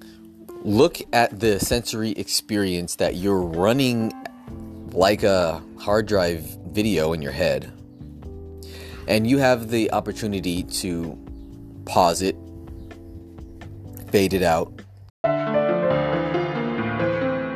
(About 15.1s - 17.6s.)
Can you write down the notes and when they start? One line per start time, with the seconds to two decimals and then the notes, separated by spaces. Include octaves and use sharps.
15.24 D3 E5
15.47 A3
15.54 D5
15.69 F3
15.83 C5
15.90 D2
16.13 E3
16.34 F4
16.55 A#3
16.78 A2
16.99 E3 C5
17.21 C4